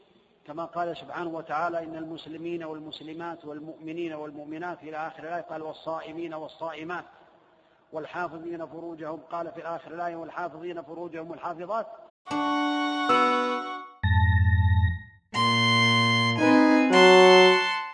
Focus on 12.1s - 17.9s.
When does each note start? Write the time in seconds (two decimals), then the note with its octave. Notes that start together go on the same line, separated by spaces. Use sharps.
12.31 D4 F#5 C#6
13.09 B3 F#4 E6
14.03 F2 G#2 A5 A#6
15.34 A#2 C6
16.39 C4 D#4 B4 G#5
16.91 F#3 F#5 A5 C6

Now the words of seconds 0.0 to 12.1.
كما قال سبحانه وتعالى إن المسلمين والمسلمات والمؤمنين والمؤمنات إلى آخر الآية قال والصائمين والصائمات والحافظين فروجهم. قال في آخر الآية والحافظين فروجهم والحافظات